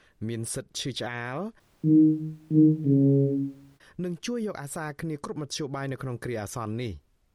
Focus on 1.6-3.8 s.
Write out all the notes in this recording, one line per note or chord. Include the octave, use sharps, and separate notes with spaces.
D#3
D#3
C#3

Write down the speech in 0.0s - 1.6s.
មានសិទ្ធិឈឺឆ្អាល